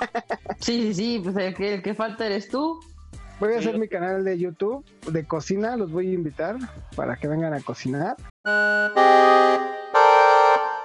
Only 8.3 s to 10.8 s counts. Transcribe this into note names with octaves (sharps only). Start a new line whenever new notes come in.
G#3 F#6
C4 G4 G#4 D#5
A4 A#4 C5 D5 G5